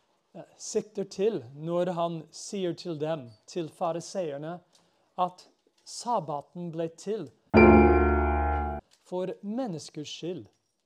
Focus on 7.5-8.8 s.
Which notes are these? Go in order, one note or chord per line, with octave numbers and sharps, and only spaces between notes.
D2 F4 A#4 D7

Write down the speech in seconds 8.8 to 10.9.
for menneskers skyld,